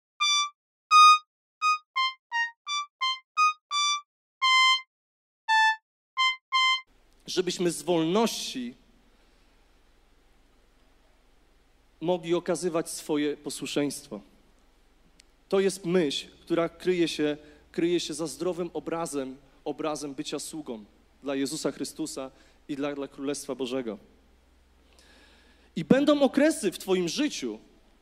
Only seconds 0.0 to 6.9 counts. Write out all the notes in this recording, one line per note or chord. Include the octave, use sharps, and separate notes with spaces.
D6
D#6
D#6
C6
A#5
D6
C6
D#6
D6
C6
A5
C6
C6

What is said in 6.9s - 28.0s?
żebyśmy z wolności mogli okazywać swoje posłuszeństwo. To jest myśl, która kryje się, kryje się za zdrowym obrazem, obrazem bycia sługą dla Jezusa Chrystusa i dla, dla Królestwa Bożego. I będą okresy w Twoim życiu,